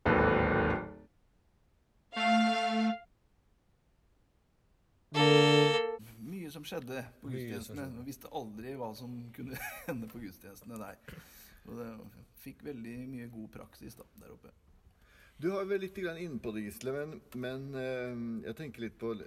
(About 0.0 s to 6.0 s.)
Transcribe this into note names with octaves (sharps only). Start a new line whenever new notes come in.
D1 G#1 D#2 A4 B4
A3 F5
D3 A#3 A4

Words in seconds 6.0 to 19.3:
mye som skjedde på gudstjenestene. Man visste aldri hva som kunne hende på gudstjenestene der. Og det fikk veldig mye god praksis da, der oppe. Du har vel litt inne på det, Gisle, men, men eh, jeg tenker litt på,